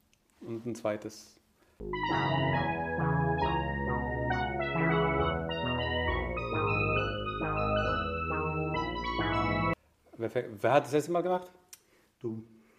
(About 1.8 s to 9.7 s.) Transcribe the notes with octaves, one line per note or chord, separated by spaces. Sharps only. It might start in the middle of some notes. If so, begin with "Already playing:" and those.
Already playing: G#1
B5
A#5
F#2 C#3 E3 B5
A#5
E2 G#5
C#3 E3
G#5
C#2 A#5
B2
C#2 F#5
E5
C#3 E3
F#5
E2 F#5
A#5
B2
B5
A#1 C#6
D#6
G#2 D#3
E6
G#1 F#6
D#6
G#2 D#3
E6
F#6
E2 E6
D#3
A#1 B5
B5
C#6
G#2 E3
E6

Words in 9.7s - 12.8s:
Wer, wer hat das letzte Mal gemacht? Du.